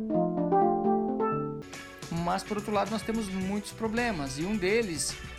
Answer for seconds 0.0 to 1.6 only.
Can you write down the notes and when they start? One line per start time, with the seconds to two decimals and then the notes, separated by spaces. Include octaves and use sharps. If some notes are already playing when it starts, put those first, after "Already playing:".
Already playing: A3
0.10 D#4
0.14 F3 F4
0.37 F3 D4
0.52 G4
0.60 A3 F4
0.84 A3 G4
1.08 C4
1.20 A4
1.32 D3